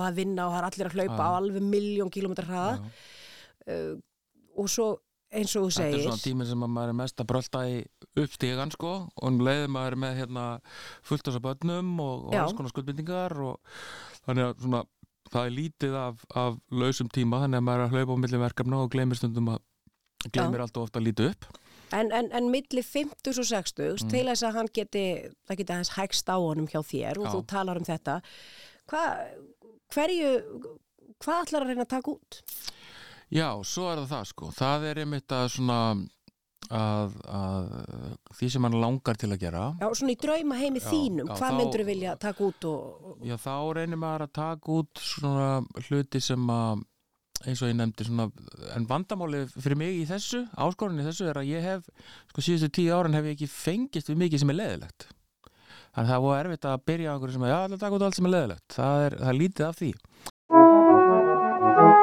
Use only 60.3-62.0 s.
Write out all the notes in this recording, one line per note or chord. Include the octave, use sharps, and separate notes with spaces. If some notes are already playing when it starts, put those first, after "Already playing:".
C#3 E4
G#3
A2 F#4
F#3 A3
D#3
A3
A2 F#4
E3 G#3 G#4